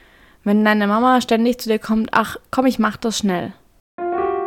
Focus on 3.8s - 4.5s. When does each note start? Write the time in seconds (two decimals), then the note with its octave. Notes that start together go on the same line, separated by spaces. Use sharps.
3.98 F4
4.12 F#4
4.18 G4